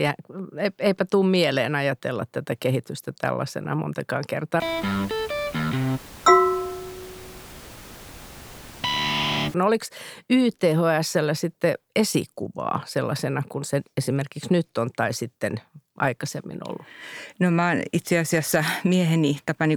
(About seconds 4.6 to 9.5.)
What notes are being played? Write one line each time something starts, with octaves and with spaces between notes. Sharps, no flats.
E4
G2
A4
D5
D#2
C3
F#4 F5 C6 E6
D2 B5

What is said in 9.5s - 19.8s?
No oliko YTHSllä sitten esikuvaa sellaisena kuin se esimerkiksi nyt on tai sitten aikaisemmin ollut? No mä oon itse asiassa mieheni Tapani